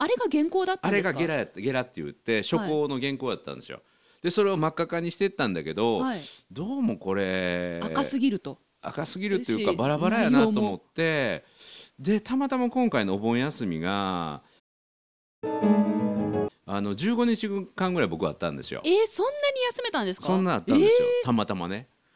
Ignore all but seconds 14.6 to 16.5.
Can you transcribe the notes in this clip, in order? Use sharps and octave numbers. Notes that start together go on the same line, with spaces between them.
D4 D#4 A4
G#3 A3 E4 G#4 A4 D5
D#4
B2
D#2 G#2 G#4
F#2 F#4 G#4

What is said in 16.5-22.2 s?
あの15日間ぐらい僕はあったんですよ。えー、そんなに休めたんですか？そんなあったんですよ、たまたまね。